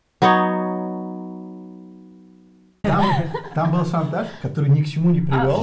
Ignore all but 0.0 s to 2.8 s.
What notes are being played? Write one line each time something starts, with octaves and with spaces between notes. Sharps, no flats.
F#3 B3 D#4 C#5